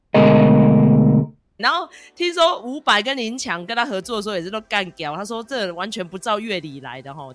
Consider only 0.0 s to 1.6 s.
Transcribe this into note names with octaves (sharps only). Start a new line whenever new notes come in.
D2 B2 G#3 A3 A#4 D#5